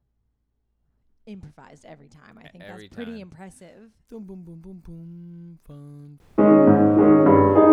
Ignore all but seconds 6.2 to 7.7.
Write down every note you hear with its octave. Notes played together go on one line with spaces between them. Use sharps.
D#3 G#3 C#4
G#2
D#3 G#3 C#4
G2
D#4 G#4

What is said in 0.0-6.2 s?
Improvised every time. I think Every that's pretty time. impressive. Boom boom boom boom boom fun.